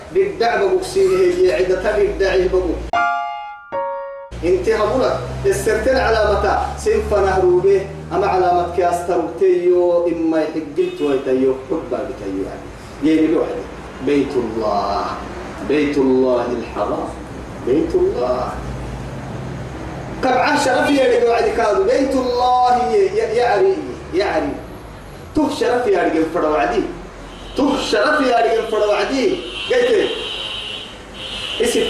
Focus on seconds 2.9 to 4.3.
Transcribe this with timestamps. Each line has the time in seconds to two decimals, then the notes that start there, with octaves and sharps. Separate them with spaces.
2.93 F5 G#5 D6 F6
3.72 C#5 A#5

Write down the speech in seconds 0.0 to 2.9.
بالدعب بكسينه هي عدة بالدعي بقو